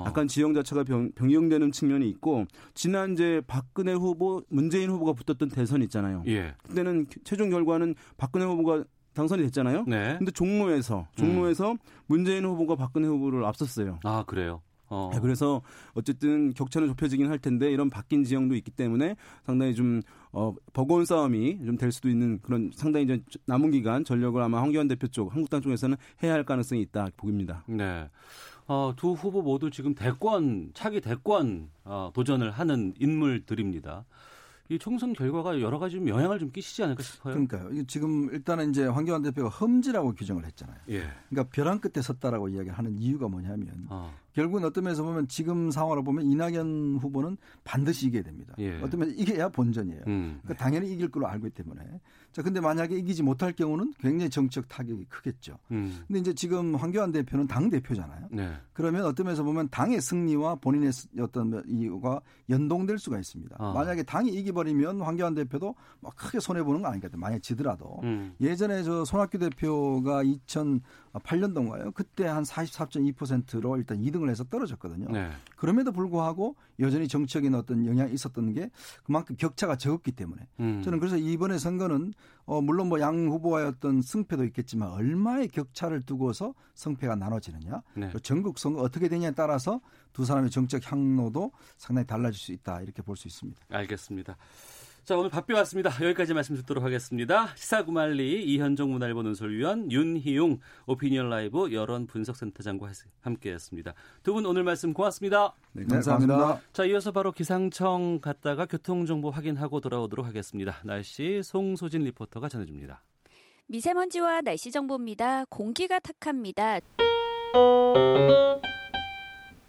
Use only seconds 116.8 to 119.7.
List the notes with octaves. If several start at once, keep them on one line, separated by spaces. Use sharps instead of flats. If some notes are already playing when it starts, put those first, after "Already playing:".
A#4
B3
C3
C#3
C#4
G5
G5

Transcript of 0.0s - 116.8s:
약간 지형 자체가 변, 변경되는 측면이 있고 지난 이제 박근혜 후보, 문재인 후보가 붙었던 대선 있잖아요. 예. 그때는 최종 결과는 박근혜 후보가 당선이 됐잖아요. 네. 근데 종로에서 종로에서 문재인 후보가 박근혜 후보를 앞섰어요. 아, 그래요. 어. 네, 그래서 어쨌든 격차는 좁혀지긴 할 텐데 이런 바뀐 지형도 있기 때문에 상당히 좀 어, 버거운 싸움이 좀 될 수도 있는 그런 상당히 이제 남은 기간 전력을 아마 황교안 대표 쪽 한국당 쪽에서는 해야 할 가능성이 있다 보입니다. 네. 어, 두 후보 모두 지금 대권, 차기 대권 어, 도전을 하는 인물들입니다. 이 총선 결과가 여러 가지 좀 영향을 좀 끼치지 않을까 싶어요. 그러니까요. 지금 일단은 이제 황교안 대표가 험지라고 규정을 했잖아요. 예. 그러니까 벼랑 끝에 섰다라고 이야기를 하는 이유가 뭐냐면 어. 결국은 어떤 면에서 보면 지금 상황으로 보면 이낙연 후보는 반드시 이겨야 됩니다. 예. 어떤 면에서 이겨야 본전이에요. 음. 그러니까 당연히 이길 걸로 알고 있기 때문에. 자, 근데 만약에 이기지 못할 경우는 굉장히 정치적 타격이 크겠죠. 음. 근데 이제 지금 황교안 대표는 당 대표잖아요. 네. 그러면 어떤 면에서 보면 당의 승리와 본인의 스- 어떤 이유가 연동될 수가 있습니다. 아. 만약에 당이 이기버리면 황교안 대표도 뭐 크게 손해 보는 거 아니거든요. 만약 지더라도 음. 예전에 저 손학규 대표가 8년도인가요? 그때 한 44.2%로 일단 2등을 해서 떨어졌거든요. 네. 그럼에도 불구하고 여전히 정치적인 어떤 영향이 있었던 게 그만큼 격차가 적었기 때문에 음. 저는 그래서 이번에 선거는 어 물론 뭐 양 후보와의 어떤 승패도 있겠지만 얼마의 격차를 두고서 성패가 나눠지느냐 네. 또 전국 선거 어떻게 되냐에 따라서 두 사람의 정책 향로도 상당히 달라질 수 있다 이렇게 볼 수 있습니다. 알겠습니다. 자, 오늘 바삐 왔습니다. 여기까지 말씀 듣도록 하겠습니다. 시사구말리 이현종 문화일보 논설위원 윤희용 오피니언 라이브 여론 분석센터장과 함께했습니다. 두 분 오늘 말씀 고맙습니다. 네, 감사합니다. 자, 이어서 바로 기상청 갔다가 교통정보 확인하고 돌아오도록 하겠습니다. 날씨 송소진 리포터가 전해줍니다. 미세먼지와 날씨 정보입니다. 공기가 탁합니다.